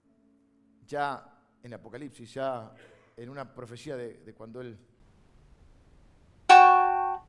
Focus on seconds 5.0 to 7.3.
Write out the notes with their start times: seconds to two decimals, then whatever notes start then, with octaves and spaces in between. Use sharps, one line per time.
6.49 F#4 G5 A5 C#6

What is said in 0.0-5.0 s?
ya en Apocalipsis, ya en una profecía de, cuando Él